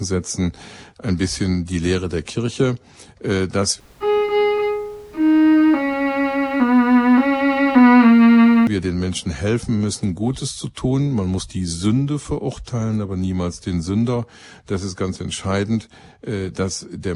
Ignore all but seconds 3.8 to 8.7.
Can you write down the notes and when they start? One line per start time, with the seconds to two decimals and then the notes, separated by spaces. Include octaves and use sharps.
4.02 G#4
4.31 G#4
5.16 D#4
5.74 C#4
6.60 B3
7.17 C#4
7.75 B3
8.04 A#3